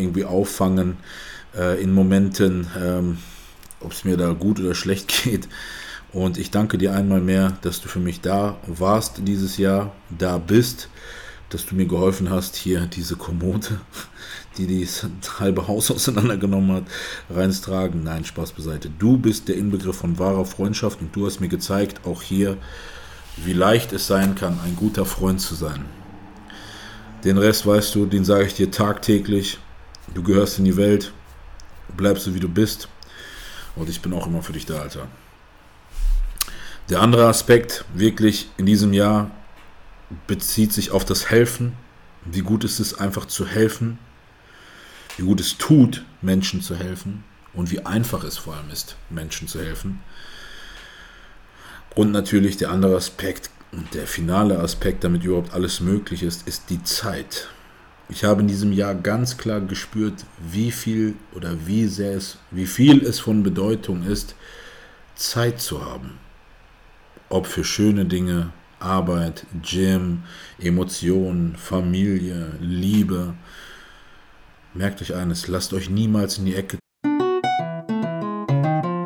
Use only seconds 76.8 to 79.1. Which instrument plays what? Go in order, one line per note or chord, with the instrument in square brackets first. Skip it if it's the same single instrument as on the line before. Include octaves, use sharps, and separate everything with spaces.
[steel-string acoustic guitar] D4
F#4
F#5
E3
A3
E3
G#3
C#3
D#3
F3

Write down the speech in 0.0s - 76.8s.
irgendwie auffangen äh, in Momenten, ähm, ob es mir da gut oder schlecht geht. Und ich danke dir einmal mehr, dass du für mich da warst dieses Jahr, da bist, dass du mir geholfen hast, hier diese Kommode die das halbe Haus auseinandergenommen hat, reinstragen. Nein, Spaß beiseite. Du bist der Inbegriff von wahrer Freundschaft und du hast mir gezeigt, auch hier, wie leicht es sein kann, ein guter Freund zu sein. Den Rest weißt du, den sage ich dir tagtäglich. Du gehörst in die Welt, bleibst du wie du bist und ich bin auch immer für dich da, Alter. Der andere Aspekt wirklich in diesem Jahr bezieht sich auf das Helfen. Wie gut ist es einfach zu helfen, wie gut es tut, Menschen zu helfen und wie einfach es vor allem ist, Menschen zu helfen. Und natürlich der andere Aspekt und der finale Aspekt, damit überhaupt alles möglich ist, ist die Zeit. Ich habe in diesem Jahr ganz klar gespürt, wie viel oder wie sehr es, wie viel es von Bedeutung ist, Zeit zu haben. Ob für schöne Dinge, Arbeit, Gym, Emotionen, Familie, Liebe, Merkt euch eines, lasst euch niemals in die Ecke